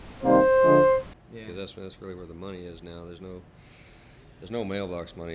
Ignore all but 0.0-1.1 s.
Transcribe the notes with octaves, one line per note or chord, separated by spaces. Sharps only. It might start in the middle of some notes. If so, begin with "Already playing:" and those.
C3 D#3 G3 A#3 C5
D3 F3 G#3